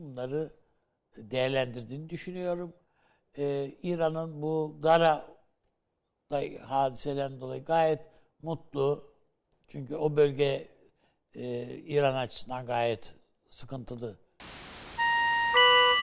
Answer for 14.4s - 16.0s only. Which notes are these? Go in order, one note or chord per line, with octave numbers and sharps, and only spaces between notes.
A#5
B4 D6 B6 F#7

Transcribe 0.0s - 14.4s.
bunları değerlendirdiğini düşünüyorum e, İran'ın bu Gara hadiseden dolayı gayet mutlu. Çünkü o bölge e, İran açısından gayet sıkıntılı